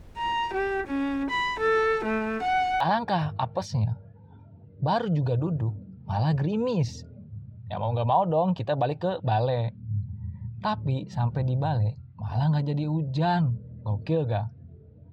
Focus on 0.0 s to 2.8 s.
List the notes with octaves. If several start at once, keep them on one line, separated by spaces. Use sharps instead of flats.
A#5
G4
C#4
B5
A4
A3
F#5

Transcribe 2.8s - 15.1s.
alangkah apesnya baru juga duduk malah gerimis. Ya mau nggak mau dong kita balik ke balai tapi sampai di balai malah nggak jadi hujan. Gokil gak